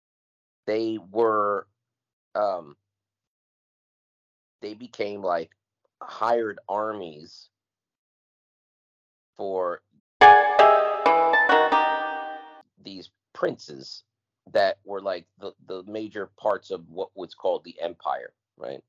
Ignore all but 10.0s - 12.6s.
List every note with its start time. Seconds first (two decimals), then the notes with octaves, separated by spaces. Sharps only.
10.21 G#4 D5 F#5 G#5
10.59 G4 G#4 D#5 E5
11.06 E3
11.33 A5
11.49 D#3 F#4
11.72 D#4 G4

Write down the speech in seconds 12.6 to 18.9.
these princes that were like the, the major parts of what was called the empire, right?